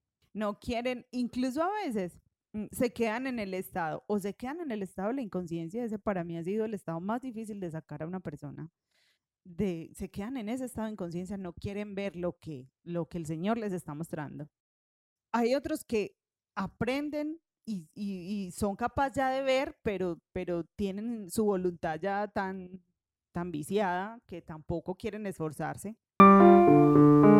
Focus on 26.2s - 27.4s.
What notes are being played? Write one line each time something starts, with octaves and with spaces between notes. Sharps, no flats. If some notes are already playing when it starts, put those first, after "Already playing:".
Already playing: G3 D6
F4
D3
D3
G#3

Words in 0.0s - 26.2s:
No quieren, incluso a veces, se quedan en el estado o se quedan en el estado de la inconsciencia, ese para mí ha sido el estado más difícil de sacar a una persona. De, se quedan en ese estado de inconsciencia, no quieren ver lo que, lo que el Señor les está mostrando. Hay otros que aprenden y, y, son capaces ya de ver, pero, pero tienen su voluntad ya tan, tan viciada que tampoco quieren esforzarse